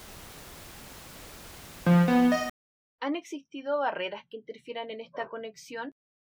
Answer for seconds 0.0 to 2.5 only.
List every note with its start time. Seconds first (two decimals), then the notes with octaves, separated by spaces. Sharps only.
1.86 F3
2.08 B3
2.32 D#5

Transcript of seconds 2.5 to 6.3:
¿Han existido barreras que interfieran en esta conexión?